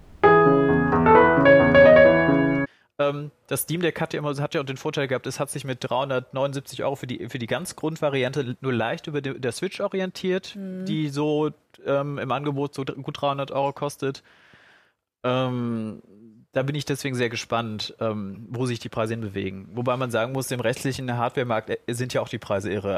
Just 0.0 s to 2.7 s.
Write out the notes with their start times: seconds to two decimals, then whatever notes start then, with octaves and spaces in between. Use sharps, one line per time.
0.23 E3 G#4
0.46 C#3
0.69 E2
0.92 E2
1.06 A4
1.14 E3 B4
1.37 C#3
1.45 C#5
1.60 E2
1.75 C#5
1.82 E2 D#5
1.96 C#5
2.05 E3
2.28 C#3